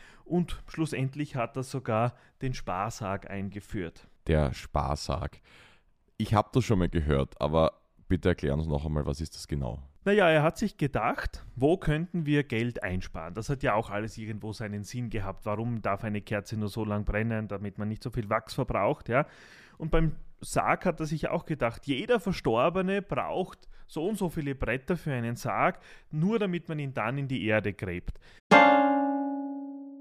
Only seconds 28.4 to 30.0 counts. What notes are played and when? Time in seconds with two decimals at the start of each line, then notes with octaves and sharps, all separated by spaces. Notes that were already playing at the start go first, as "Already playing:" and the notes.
28.51 C#4 D4 C5 F5